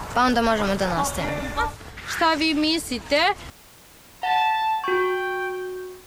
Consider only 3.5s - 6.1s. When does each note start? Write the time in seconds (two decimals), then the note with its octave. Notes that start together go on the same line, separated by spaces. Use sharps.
4.23 F#5 A5
4.84 F#4 G5 C#6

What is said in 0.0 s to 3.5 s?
Pa onda možemo da nastavimo. Šta vi mislite,